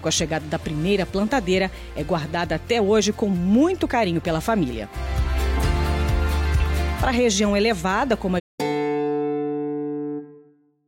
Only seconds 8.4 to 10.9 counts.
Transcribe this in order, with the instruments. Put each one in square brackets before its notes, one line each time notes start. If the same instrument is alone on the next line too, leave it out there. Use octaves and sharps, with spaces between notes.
[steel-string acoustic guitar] D3 A4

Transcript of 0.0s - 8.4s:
com a chegada da primeira plantadeira é guardada até hoje com muito carinho pela família. Para região elevada, como a